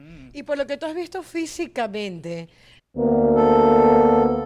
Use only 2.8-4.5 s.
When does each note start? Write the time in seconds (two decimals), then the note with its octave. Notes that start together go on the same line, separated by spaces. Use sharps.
2.98 D2 A#3 B3
3.36 A4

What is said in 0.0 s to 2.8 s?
Y por lo que tú has visto físicamente